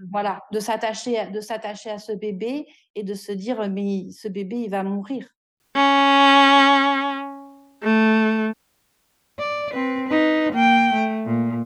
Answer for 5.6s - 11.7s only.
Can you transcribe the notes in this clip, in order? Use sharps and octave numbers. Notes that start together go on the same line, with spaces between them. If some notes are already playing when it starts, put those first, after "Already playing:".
C#4
A3
D5
C4 B4
D#4 B4
A#3 G5
A3
A#2